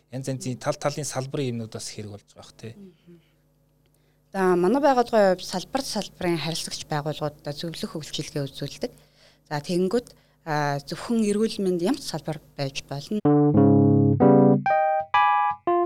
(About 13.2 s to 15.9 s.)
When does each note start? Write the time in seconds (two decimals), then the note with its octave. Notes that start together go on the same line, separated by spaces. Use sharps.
13.25 D3
13.54 G#2 C#3
14.20 C#3 G3 B3
14.66 D#5 G5
15.14 G#5 B5 D6
15.67 F4